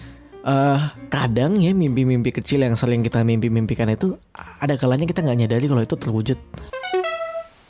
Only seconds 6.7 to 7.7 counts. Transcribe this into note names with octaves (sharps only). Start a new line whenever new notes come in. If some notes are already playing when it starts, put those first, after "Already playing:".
C5
F#5
F#4
E5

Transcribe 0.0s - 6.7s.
eh kadang ya mimpi-mimpi kecil yang sering kita mimpi-mimpikan itu ada kalanya kita nggak nyadari kalau itu terwujud